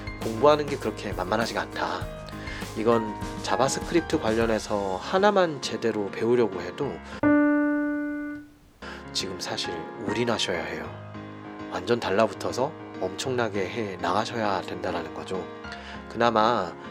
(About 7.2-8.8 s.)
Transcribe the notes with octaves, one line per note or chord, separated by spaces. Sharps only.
D4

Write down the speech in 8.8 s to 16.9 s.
지금 사실 올인하셔야 해요. 완전 달라붙어서 엄청나게 해 나가셔야 된다라는 거죠. 그나마